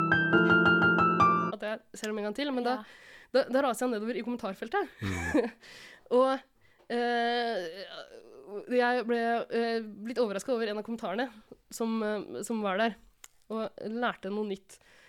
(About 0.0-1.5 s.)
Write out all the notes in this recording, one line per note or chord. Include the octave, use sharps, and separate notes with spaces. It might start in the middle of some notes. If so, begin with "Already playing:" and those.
Already playing: E3 G3 E6
G6
F3 A3 E4 F6
F6
F6
F6
E6
D6